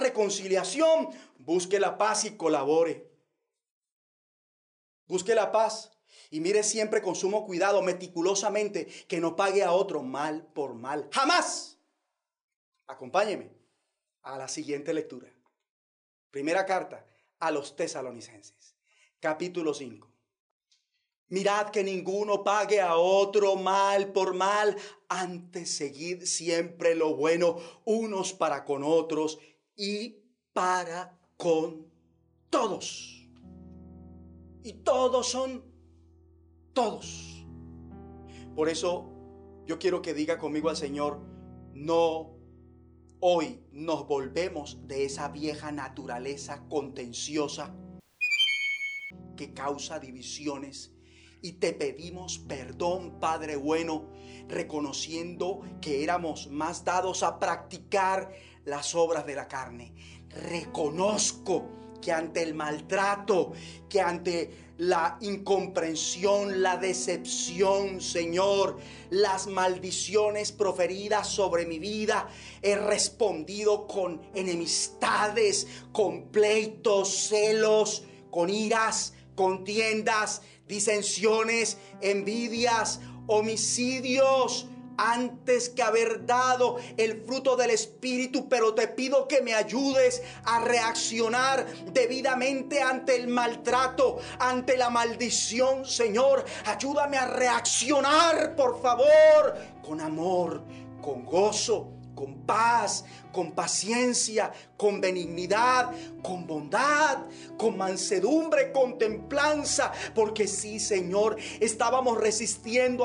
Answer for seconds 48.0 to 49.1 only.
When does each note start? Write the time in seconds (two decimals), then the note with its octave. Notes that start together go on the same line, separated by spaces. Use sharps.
48.21 D#7
48.30 D7
48.38 G7
48.47 C#7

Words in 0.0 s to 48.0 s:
reconciliación. Busque la paz y colabore. Busque la paz y mire siempre con sumo cuidado, meticulosamente, que no pague a otro mal por mal. Jamás. Acompáñeme a la siguiente lectura. Primera carta a los tesalonicenses, capítulo 5. Mirad que ninguno pague a otro mal por mal, antes seguid siempre lo bueno unos para con otros y para con todos. Y todos son todos. Por eso yo quiero que diga conmigo al Señor, no hoy nos volvemos de esa vieja naturaleza contenciosa